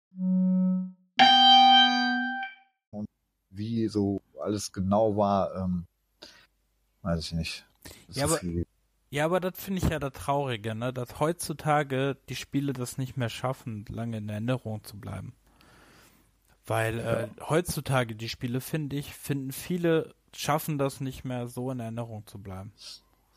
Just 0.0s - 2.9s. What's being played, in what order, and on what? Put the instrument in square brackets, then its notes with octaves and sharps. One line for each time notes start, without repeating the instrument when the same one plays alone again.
[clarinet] F#3
[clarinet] B3 [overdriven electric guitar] G5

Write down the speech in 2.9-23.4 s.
und wie so alles genau war. Ähm, weiß ich nicht. Ja, aber, ja, aber das finde ich ja das Traurige, ne? dass heutzutage die Spiele das nicht mehr schaffen, lange in Erinnerung zu bleiben. Weil äh, heutzutage die Spiele, finde ich, finden viele, schaffen das nicht mehr so in Erinnerung zu bleiben.